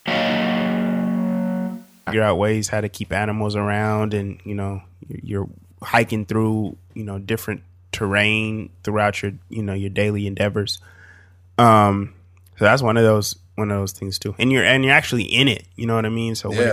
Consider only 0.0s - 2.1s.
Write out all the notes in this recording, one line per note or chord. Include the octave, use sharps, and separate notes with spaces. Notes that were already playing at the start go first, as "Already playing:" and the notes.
F#3 A#3 C#5 D#5 F5